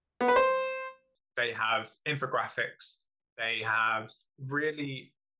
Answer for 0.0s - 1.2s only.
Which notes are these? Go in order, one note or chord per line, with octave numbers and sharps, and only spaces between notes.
B3
B4
C5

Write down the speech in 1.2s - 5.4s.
They have infographics. They have really